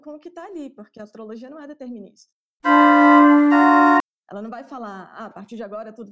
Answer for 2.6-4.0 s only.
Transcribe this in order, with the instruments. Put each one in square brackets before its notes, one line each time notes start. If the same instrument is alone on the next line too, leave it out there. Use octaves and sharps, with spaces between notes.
[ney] D4 [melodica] F4 C5 B5
[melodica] F4 F#4 A#5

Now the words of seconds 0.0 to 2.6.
com o que está ali, porque a astrologia não é determinista.